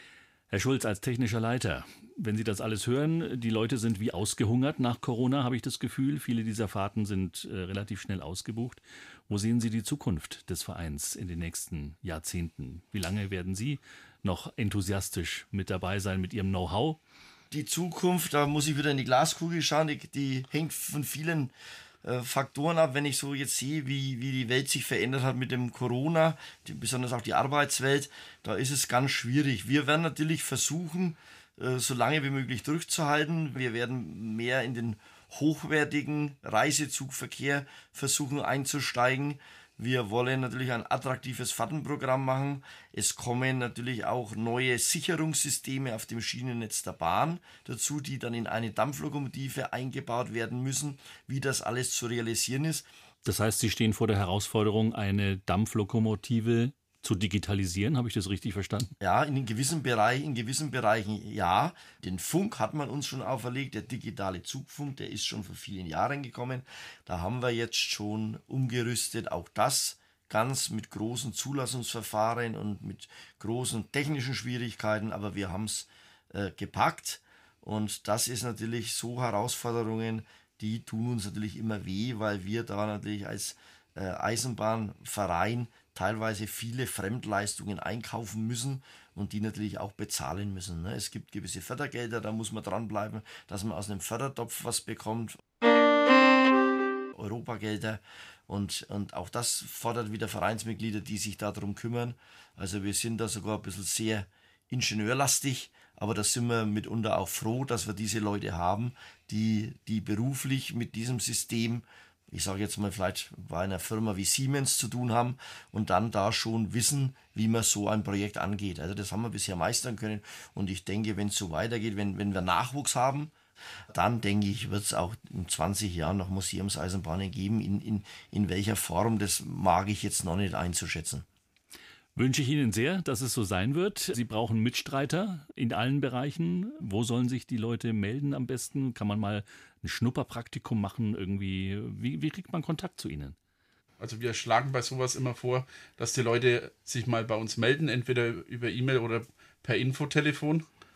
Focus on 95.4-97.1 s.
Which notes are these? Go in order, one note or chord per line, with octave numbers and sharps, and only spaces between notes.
A#3 D4
C4
G4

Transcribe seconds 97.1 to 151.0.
Europagelder und, und auch das fordert wieder Vereinsmitglieder, die sich darum kümmern. Also wir sind da sogar ein bisschen sehr ingenieurlastig, aber da sind wir mitunter auch froh, dass wir diese Leute haben, die, die beruflich mit diesem System ich sage jetzt mal vielleicht bei einer Firma wie Siemens zu tun haben und dann da schon wissen, wie man so ein Projekt angeht. Also das haben wir bisher meistern können und ich denke, wenn es so weitergeht, wenn, wenn wir Nachwuchs haben, dann denke ich, wird es auch in 20 Jahren noch Museumseisenbahnen geben. In, in, in welcher Form, das mag ich jetzt noch nicht einzuschätzen. Wünsche ich Ihnen sehr, dass es so sein wird. Sie brauchen Mitstreiter in allen Bereichen. Wo sollen sich die Leute melden am besten? Kann man mal ein Schnupperpraktikum machen? Irgendwie, wie, wie kriegt man Kontakt zu Ihnen? Also wir schlagen bei sowas immer vor, dass die Leute sich mal bei uns melden, entweder über E-Mail oder per Infotelefon